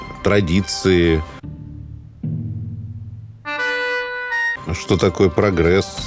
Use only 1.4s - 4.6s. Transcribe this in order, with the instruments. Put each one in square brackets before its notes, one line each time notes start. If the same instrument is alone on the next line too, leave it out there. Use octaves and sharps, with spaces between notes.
[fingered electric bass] D1 G#1 D4
F#1 A2 D#3 A#3
[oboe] D4
B4
A#5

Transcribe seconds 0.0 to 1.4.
традиции,